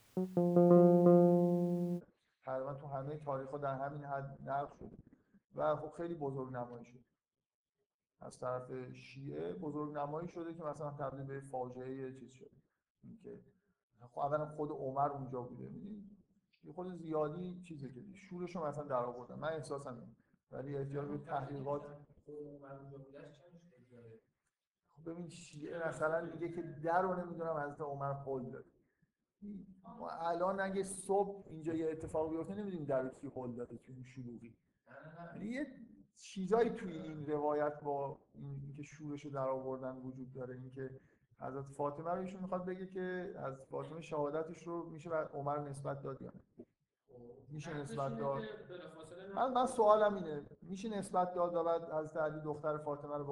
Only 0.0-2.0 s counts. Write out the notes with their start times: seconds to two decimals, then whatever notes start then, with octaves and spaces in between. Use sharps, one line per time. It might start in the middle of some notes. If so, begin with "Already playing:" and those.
0.17 F#3
0.37 F3
0.57 F3
0.71 F3
0.76 F#3
1.06 F3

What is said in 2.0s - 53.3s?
تقریبا تو همه تاریخ در همین حد نقل شده. و خب خیلی بزرگ نمایی شد از طرف شیعه بزرگ نمایی شده که مثلا تبدیل به فاجعه چیز شده. اینکه خب اولا خود عمر اونجا بوده یه خود زیادی چیزه که شورش رو مثلا در آوردن. من احساسم اینه. ولی احتیاج به تحقیقات خب ببین شیعه مثلا میگه که در رو نمی‌دونم حضرت عمر قول داده ما الان اگه صبح اینجا یه اتفاق بیفته نمی‌دونیم در کی قول داده تو این شلوغی. یعنی یه چیزایی توی این روایت با این اینکه شورش رو در آوردن وجود داره اینکه حضرت فاطمه رو ایشون می‌خواد بگه که از فاطمه شهادتش رو میشه بر عمر نسبت داد یا نه؟ میشه نسبت داد. من من سوالم اینه میشه نسبت داد و بعد حضرت علی دختر فاطمه رو به